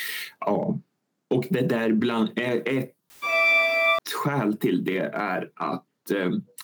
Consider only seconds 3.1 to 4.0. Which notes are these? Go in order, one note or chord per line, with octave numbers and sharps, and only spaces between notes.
E5 D6